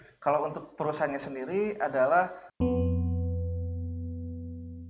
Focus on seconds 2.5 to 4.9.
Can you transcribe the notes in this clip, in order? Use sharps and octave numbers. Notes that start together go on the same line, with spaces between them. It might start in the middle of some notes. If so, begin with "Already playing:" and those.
F2 B3